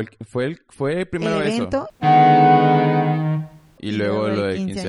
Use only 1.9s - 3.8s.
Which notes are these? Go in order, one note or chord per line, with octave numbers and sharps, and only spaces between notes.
D3 D#3 G#3 B3 F#5